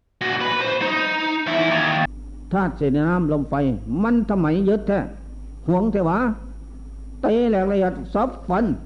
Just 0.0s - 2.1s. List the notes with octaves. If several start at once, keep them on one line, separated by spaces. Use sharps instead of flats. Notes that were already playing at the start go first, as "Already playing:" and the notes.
A#2 F#4
B4 B5
C5
D#4
E2 E4
D#2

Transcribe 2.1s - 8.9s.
ธาตุเสีน้ำลมไฟมันทำไมยึดแท้ห่วงเทวะตีแหลกละเอียดซับฟัน